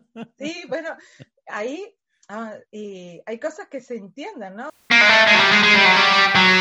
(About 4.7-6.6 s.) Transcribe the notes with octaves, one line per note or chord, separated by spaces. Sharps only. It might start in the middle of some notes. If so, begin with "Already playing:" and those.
A#3
G#3
A3
G#3
F#3
G3
G#3
G#3
G3
F#3
G3
F#3